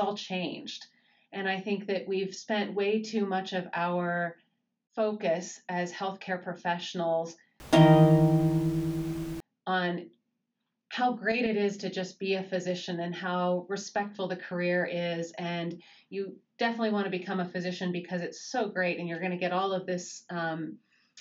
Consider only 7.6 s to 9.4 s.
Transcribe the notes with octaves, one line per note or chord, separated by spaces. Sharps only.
D#3 E3 A#4 D#5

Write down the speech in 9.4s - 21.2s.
on how great it is to just be a physician and how respectful the career is. And you definitely want to become a physician because it's so great and you're going to get all of this um,